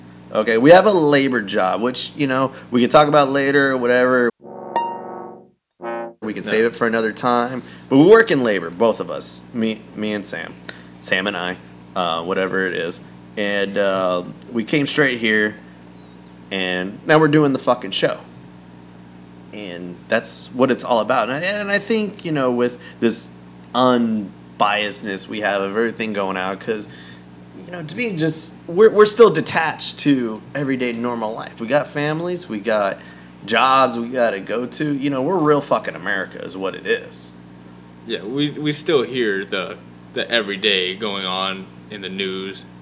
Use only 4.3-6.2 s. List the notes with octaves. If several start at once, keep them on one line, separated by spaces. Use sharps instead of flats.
C#2 A#2 F#3
A#5
F2 A#2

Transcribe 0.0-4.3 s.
Okay, we have a labor job, which, you know, we could talk about later or whatever.